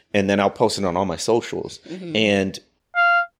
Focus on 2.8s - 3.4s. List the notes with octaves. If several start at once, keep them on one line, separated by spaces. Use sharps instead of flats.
F5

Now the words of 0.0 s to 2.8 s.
and then I'll post it on all my socials, Mm-hmm. and